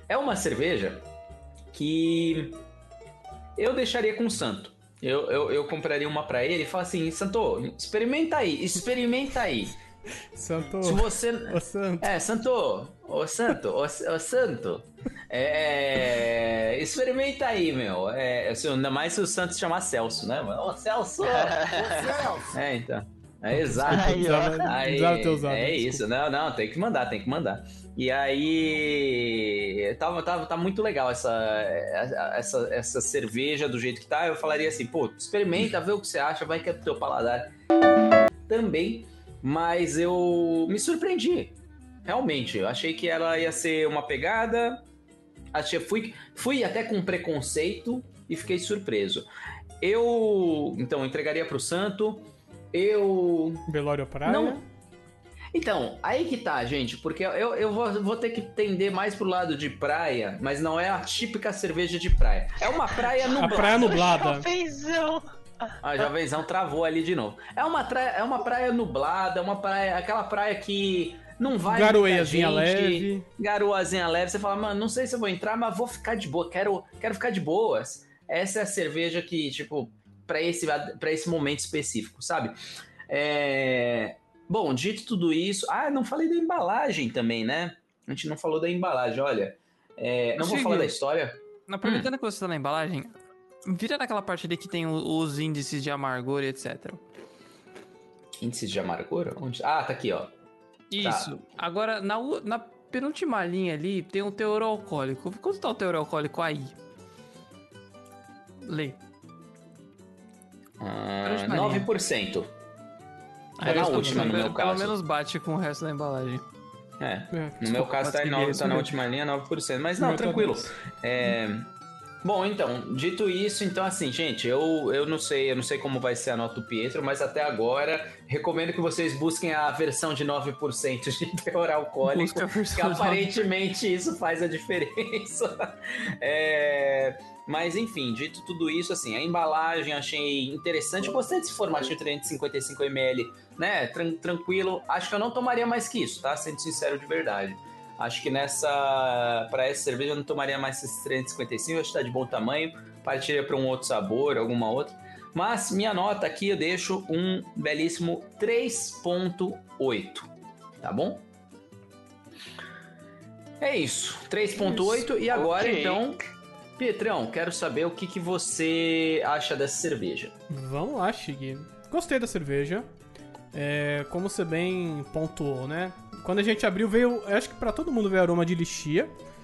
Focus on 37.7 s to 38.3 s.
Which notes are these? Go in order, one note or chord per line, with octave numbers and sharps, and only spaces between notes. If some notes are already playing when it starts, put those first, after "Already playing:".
Already playing: E4 D5 F#5
D5 F#5
A3
C#5 E5